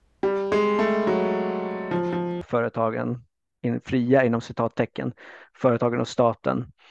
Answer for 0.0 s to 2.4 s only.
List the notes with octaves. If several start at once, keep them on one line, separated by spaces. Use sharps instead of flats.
G3
G#3
A3
F#3
F3
F3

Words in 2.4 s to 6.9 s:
företagen, in, fria inom citattecken, företagen och staten.